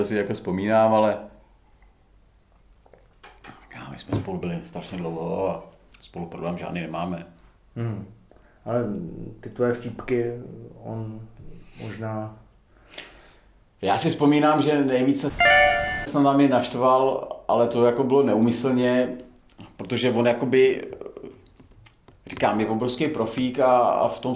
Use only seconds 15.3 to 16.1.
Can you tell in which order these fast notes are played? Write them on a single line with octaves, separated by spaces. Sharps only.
F5 D5 F#5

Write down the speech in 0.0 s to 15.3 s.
to si jako vzpomínám, ale já, my jsme spolu byli strašně dlouho a spolu problém žádný nemáme. Hmm. Ale ty tvoje vtipky, on možná... Já si vzpomínám, že nejvíce